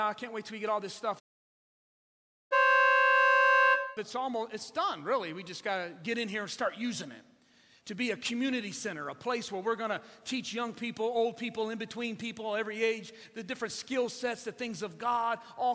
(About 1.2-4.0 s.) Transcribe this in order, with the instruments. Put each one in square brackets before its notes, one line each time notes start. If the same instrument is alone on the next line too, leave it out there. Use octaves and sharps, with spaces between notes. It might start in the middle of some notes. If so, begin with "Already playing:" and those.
[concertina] C5 C#5